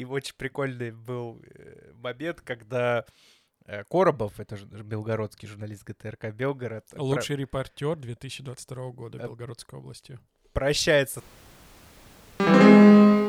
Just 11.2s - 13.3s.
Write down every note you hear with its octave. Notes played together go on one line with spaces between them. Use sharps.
G3
E3
C4
G#3